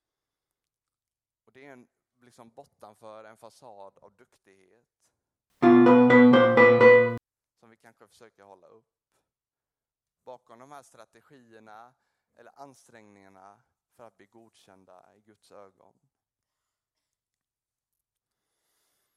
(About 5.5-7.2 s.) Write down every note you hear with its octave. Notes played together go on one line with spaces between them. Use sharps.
B2 F4
B2 B4
B2 B4
A#2 C5
A#2 B4
A#2 B4